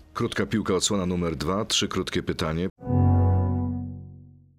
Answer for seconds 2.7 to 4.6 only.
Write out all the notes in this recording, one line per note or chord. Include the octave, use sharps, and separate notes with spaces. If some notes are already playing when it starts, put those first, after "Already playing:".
F#1 F#2 C#3 B3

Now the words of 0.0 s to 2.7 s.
Krótka piłka, odsłona numer dwa. Trzy krótkie pytanie.